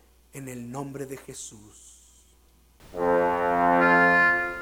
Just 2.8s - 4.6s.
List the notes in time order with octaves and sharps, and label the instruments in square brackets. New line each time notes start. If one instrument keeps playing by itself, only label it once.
[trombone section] F2
[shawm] F4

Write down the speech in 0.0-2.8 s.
en el nombre de Jesús.